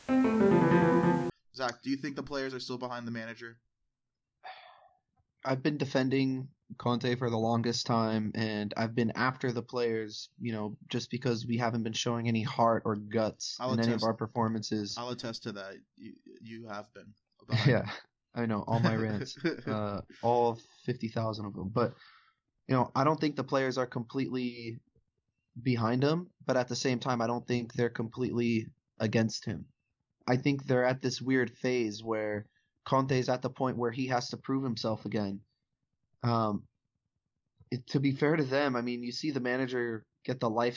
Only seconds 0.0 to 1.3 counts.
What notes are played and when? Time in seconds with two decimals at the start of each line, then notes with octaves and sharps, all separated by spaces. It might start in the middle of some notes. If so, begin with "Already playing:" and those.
0.09 C4
0.24 A3
0.40 G3
0.51 F3
0.61 E3
0.71 F3
0.82 E3
0.92 F3
1.03 F3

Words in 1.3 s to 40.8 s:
Zach, do you think the players are still behind the manager? I've been defending Conte for the longest time, and I've been after the players, you know, just because we haven't been showing any heart or guts I'll in any of our performances. I'll attest to that. You, you have been. yeah, I know all my rants, uh, all fifty thousand of them. But you know, I don't think the players are completely behind him, but at the same time, I don't think they're completely against him. I think they're at this weird phase where Conte's at the point where he has to prove himself again. Um, it, to be fair to them, I mean, you see the manager get the life